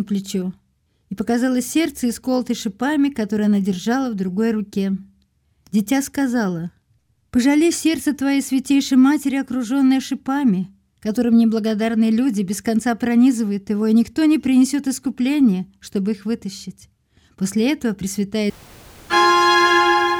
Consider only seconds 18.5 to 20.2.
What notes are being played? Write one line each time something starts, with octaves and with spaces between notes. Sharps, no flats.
F4 G#5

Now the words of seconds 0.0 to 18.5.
плечо и показала сердце, исколотое шипами, которое она держала в другой руке. Дитя сказала, «Пожалей сердце твоей святейшей матери, окруженное шипами, которым неблагодарные люди без конца пронизывают его, и никто не принесет искупления, чтобы их вытащить». После этого Пресвятая